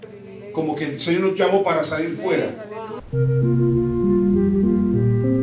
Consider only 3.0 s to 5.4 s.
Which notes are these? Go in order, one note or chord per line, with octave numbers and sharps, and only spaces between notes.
C3 A#4
A#4
A#3 F4
F4
C#2 F4
G3
F2 G4
G4
A#3 F4
A#2 G4
C4